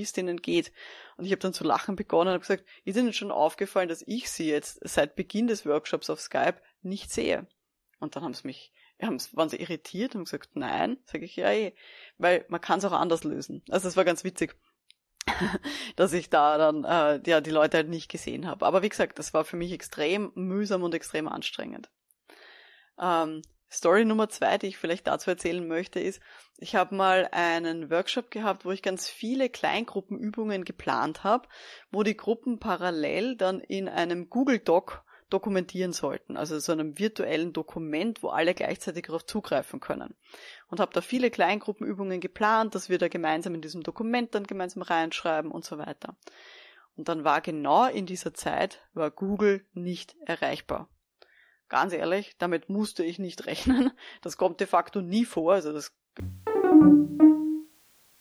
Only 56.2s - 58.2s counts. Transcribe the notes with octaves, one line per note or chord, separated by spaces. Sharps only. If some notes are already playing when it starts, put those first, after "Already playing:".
Already playing: F#2
A4
G4
F#4
D#4
F#2 D#3 F#3 D4
D#4